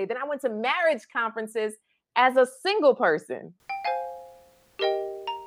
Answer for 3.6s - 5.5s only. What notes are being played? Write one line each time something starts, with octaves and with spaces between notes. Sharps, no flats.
G5
C5 F5 G#5
G4 A#4 D#5 G5
A#5